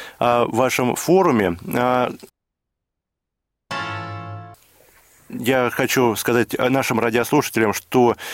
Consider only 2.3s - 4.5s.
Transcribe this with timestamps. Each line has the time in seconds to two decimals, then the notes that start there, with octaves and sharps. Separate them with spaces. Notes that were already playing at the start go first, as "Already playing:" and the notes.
3.71 G#2 E3 C#4 E4 F4 A4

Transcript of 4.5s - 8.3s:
А, я хочу сказать нашим радиослушателям, что